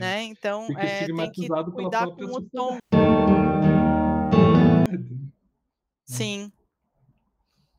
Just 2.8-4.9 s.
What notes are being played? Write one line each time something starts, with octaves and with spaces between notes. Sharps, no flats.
D#2 D#3 G3 A3
G3
D#2 D#3 G3
A2 E3 G3 A3
B3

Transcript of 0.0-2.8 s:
Né? Então é, tem que cuidar com o tom.